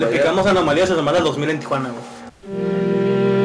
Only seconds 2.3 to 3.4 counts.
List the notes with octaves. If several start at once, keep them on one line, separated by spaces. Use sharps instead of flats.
C3 F3 G3 A#3 F4 A#4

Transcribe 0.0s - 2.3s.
Le Vaya- picamos anomalías a semana 2000 en Tijuana, güey.